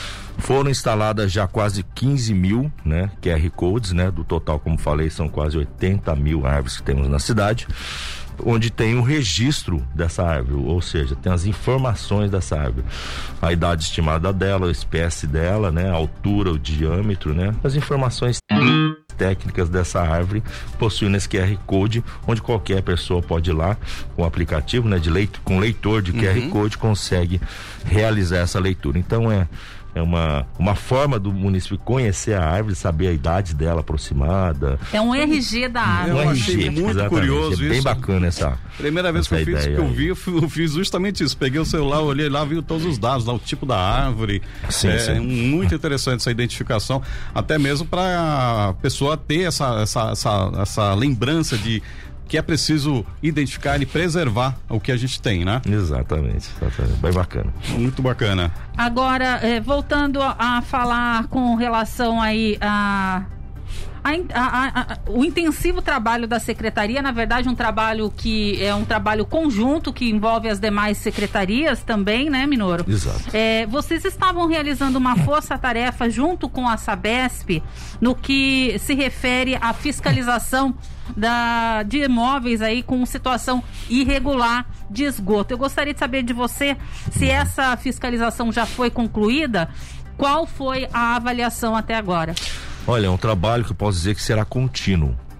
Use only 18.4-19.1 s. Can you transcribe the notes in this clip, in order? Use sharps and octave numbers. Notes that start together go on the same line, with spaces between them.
G#2
D3
B2
D#3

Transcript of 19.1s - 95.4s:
técnicas dessa árvore possuem esse QR code, onde qualquer pessoa pode ir lá com o aplicativo, né, de leito, com leitor de QR uhum. code consegue realizar essa leitura. Então é É uma, uma forma do município conhecer a árvore, saber a idade dela aproximada. É um RG da árvore. Eu um achei RG, muito exatamente. curioso é bem isso. bacana essa. Primeira vez que essa eu fiz, que eu vi, eu fi- eu fiz justamente isso. Peguei o celular, olhei lá, vi todos os dados, lá, o tipo da árvore. Sim, é sim. muito interessante essa identificação, até mesmo para a pessoa ter essa, essa, essa, essa lembrança de que é preciso identificar e preservar o que a gente tem, né? Exatamente, exatamente. Bem bacana. Muito bacana. Agora, eh, voltando a, a falar com relação aí a. a in- a- a- a- o intensivo trabalho da secretaria, na verdade, um trabalho que é um trabalho conjunto que envolve as demais secretarias também, né, Minoro? Exato. É, vocês estavam realizando uma força-tarefa junto com a Sabesp no que se refere à fiscalização da, de imóveis aí com situação irregular de esgoto. Eu gostaria de saber de você se essa fiscalização já foi concluída. Qual foi a avaliação até agora? Olha, é um trabalho que eu posso dizer que será contínuo.